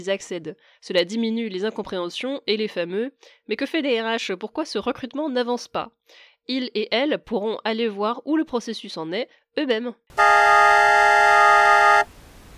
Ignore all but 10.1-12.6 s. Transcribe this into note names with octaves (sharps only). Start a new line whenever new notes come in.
G#4 D#5 F5 A5